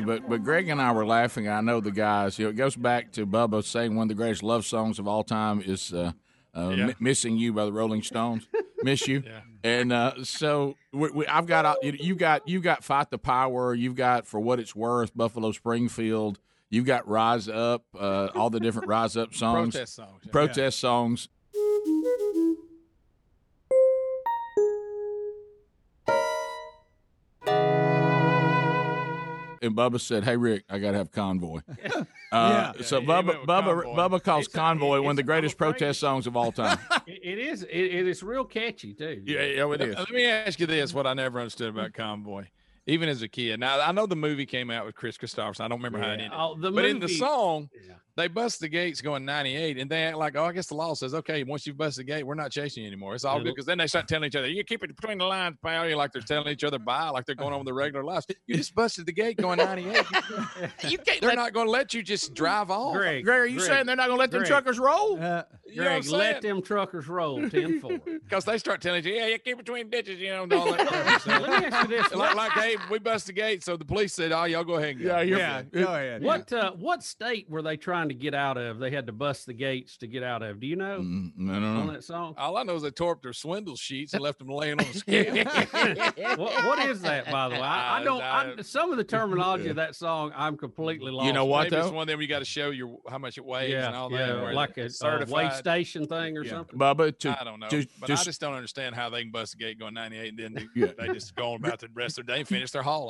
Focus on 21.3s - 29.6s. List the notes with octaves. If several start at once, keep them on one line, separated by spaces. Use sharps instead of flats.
G#4
D#4
B4
G#4
E4
C5
A#5
G#4
A#4 C#5 D#5 B5
C#3 E3 G#4 B4 D#5 F#5